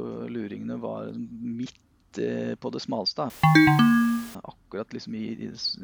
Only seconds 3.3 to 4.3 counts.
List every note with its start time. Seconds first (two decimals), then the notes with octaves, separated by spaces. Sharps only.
3.43 D#3
3.55 D#4
3.67 D3
3.79 A#3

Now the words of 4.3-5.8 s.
Akkurat liksom i,